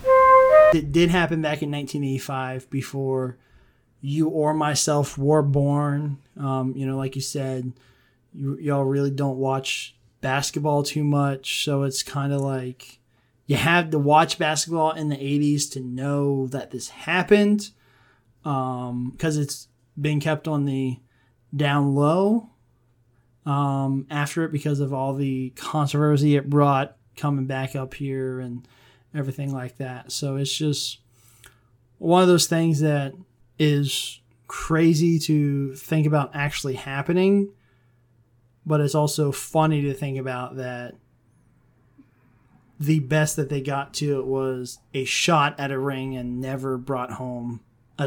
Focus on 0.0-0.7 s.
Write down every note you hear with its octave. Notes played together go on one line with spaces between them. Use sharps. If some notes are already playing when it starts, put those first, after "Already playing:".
C5
D#5